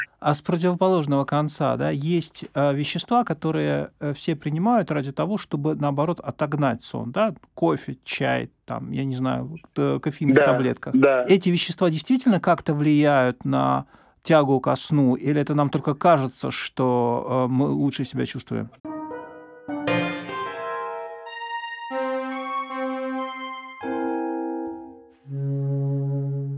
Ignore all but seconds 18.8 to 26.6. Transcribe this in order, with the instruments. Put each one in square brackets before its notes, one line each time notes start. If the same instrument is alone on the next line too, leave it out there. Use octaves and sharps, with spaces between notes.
[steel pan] D#4
B4
D4 F#5
[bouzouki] F3
[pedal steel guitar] G4 [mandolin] C5
[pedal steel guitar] A#4 E5 G#5
[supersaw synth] A#5
C4
C#6
C4
C6
[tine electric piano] C4 E4 A#4 G5 G#5
[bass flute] C#3